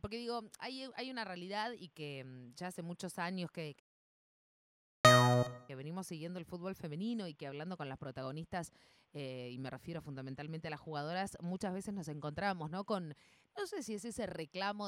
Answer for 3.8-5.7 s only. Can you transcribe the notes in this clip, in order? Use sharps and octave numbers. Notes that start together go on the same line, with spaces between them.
B2 D#5